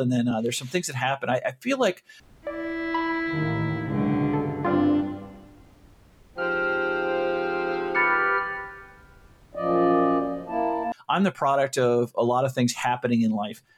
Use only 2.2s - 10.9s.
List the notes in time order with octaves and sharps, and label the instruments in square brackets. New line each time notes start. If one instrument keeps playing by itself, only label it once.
[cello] E4 [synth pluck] D5
[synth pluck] B5
[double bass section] A1 D#2
[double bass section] C#2 F#2 [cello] B2 D3
[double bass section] G2 [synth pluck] A4
[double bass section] G2 [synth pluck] G3 C4 F4 [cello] D4
[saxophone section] G#2 C3 F3 [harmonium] C5 G5 [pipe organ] F6
[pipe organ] G4 B4 F6 [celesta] B5 A6 C#7
[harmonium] F#2 A#2 F3 D5 D#5
A#3 E4 A5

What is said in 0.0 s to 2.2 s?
And then uh, there's some things that happen. I, I feel like